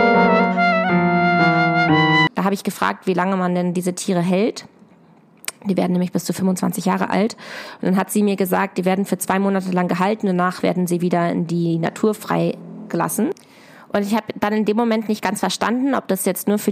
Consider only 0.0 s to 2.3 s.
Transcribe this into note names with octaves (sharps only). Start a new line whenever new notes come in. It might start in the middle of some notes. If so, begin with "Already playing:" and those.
Already playing: G3 G#3 A#3 B3 F5
F#3
E5
F5
F5
E5
F#5
F3 F5
E3
D#3 B5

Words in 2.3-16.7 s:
Da habe ich gefragt, wie lange man denn diese Tiere hält. Die werden nämlich bis zu 25 Jahre alt. Und dann hat sie mir gesagt, die werden für zwei Monate lang gehalten, danach werden sie wieder in die Natur frei gelassen. Und ich habe dann in dem Moment nicht ganz verstanden, ob das jetzt nur für